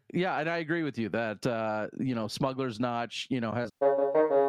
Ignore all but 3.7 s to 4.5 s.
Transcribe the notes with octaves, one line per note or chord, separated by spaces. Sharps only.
C#3
C#3
D#3
C#3